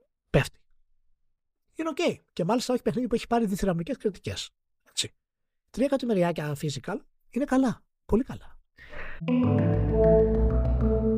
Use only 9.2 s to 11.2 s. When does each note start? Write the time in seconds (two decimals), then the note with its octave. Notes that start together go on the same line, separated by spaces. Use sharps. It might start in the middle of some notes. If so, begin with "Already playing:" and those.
Already playing: E3
9.28 B3
9.43 G#2 D3
9.58 E3
9.74 A1
9.89 A1 A3
10.04 E3
10.19 A1
10.35 B1
10.50 B2
10.65 B1
10.80 B2 A3